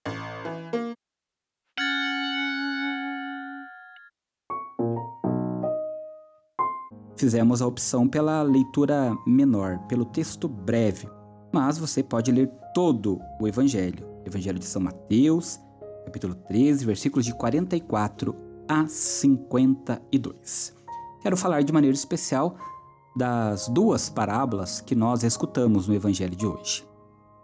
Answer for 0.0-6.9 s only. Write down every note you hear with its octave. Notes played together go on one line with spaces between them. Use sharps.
A1
E3
A#3
C#4 F#5 F6 G#6 A6
C#6
A#2
A#5
B1
D#5
C6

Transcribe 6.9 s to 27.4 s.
fizemos a opção pela leitura menor, pelo texto breve, mas você pode ler todo o Evangelho. Evangelho de São Mateus, capítulo 13, versículos de 44 a 52. Quero falar de maneira especial das duas parábolas que nós escutamos no Evangelho de hoje.